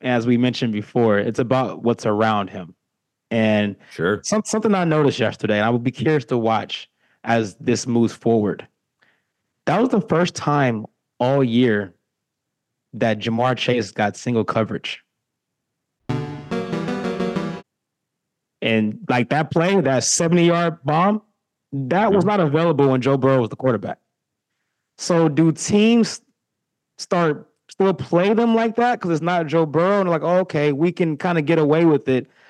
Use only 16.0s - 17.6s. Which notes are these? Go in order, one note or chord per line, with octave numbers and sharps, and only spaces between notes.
B2 D3
F#3 A#3
E3 G3
G3 B3
F#3 A#3
F#3 A#3
E3 G3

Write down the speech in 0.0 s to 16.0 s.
As we mentioned before, it's about what's around him. And sure, some, something I noticed yesterday, and I would be curious to watch as this moves forward. That was the first time all year that Ja'Marr Chase got single coverage.